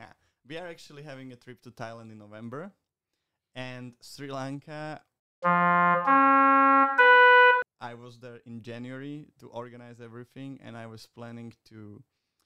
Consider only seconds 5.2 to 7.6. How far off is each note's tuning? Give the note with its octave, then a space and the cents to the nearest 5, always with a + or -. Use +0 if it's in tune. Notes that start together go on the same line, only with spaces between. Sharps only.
F3 +5
C#4 -30
B4 +5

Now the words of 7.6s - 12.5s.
i was there in january to organize everything and i was planning to